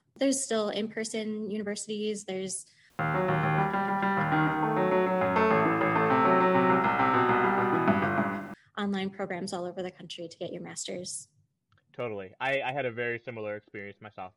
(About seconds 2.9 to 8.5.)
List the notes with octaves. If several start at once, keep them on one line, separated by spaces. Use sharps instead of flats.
D#2
F#3
D#2
D#2
G3
G3
G3
G3
D#2
D#3
D#3
A3
F#3
F#3
F#3
F#2
A3
A1
E3
A1
A3
C3
F#3
F#3
C3
C2
C2
C3
B2
C2
G3
B2
E3
G2
G1
G2